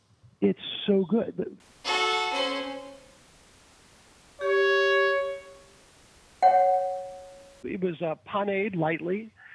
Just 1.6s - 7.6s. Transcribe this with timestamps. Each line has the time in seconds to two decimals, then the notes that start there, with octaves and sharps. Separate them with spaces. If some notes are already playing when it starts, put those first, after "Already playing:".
1.84 F#4 A4
2.32 C#4 C5
4.41 G4 C#5
6.43 C#5 F#5